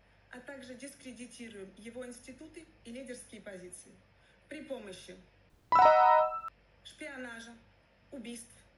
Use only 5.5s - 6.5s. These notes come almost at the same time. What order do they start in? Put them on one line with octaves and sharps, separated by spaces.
B5 E6 F#5 A#5 D#5